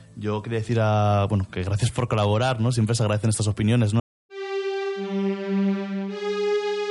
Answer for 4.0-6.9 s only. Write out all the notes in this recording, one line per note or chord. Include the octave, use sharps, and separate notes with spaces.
G4
G3
G#4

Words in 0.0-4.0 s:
yo quería decir a, bueno, que gracias por colaborar, ¿no? Siempre se agradecen estas opiniones, ¿no?